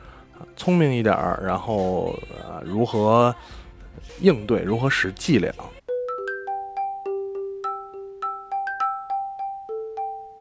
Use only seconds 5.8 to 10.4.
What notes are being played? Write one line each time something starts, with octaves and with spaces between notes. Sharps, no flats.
B4
E6
G4
G6
G5
G5
G4
G4
G5 E6
G4
G5 E6
G5
G6
G5 E6
G5
G5
A4
G5